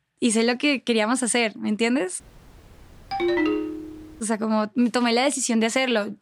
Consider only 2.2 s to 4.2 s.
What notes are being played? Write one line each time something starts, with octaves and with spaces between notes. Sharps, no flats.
G5
F4
D5
D#4
G#4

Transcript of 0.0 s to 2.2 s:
hice lo que queríamos hacer, ¿me entiendes?